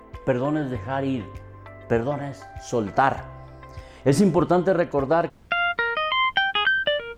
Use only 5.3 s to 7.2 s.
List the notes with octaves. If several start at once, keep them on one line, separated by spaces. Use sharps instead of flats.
F5
A#4
D#5
C6
G5
G#4
G6
D5
A#4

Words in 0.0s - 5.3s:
perdón es dejar ir, perdón es soltar. Es importante recordar